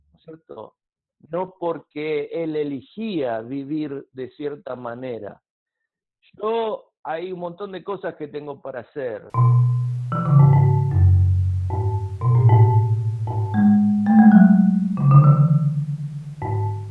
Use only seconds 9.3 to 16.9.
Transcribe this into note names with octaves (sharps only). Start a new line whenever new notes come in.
B2
E3
C#3
G#2
G#2
F#2
G#2
B2
A2
G#2
G#2
G#3
A3
G#3
F#3
C#3
D3
E3
G#2